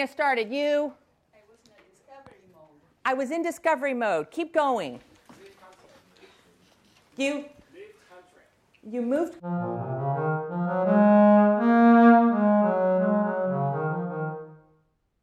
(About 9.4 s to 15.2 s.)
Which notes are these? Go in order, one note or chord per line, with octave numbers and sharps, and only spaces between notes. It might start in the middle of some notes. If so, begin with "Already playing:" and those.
F3
A#2
C3
C#3
D#3
F3
F#3
G#3
A#3
G#3
F#3
G#3
F#3
C#3
D#3
F3
D#3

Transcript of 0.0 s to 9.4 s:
us started. You I was in a discovery mode. I was in discovery mode. Keep going. You Moved country. you moved